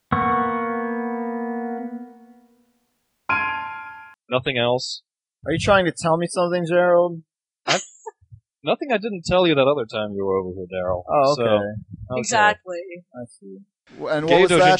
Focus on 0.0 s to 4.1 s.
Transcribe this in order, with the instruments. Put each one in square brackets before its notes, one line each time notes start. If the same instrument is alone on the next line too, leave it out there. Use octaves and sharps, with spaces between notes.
[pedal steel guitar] A#3 B3 F#5 C#6
[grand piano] A5 C6 F6 G#6 D7 D#7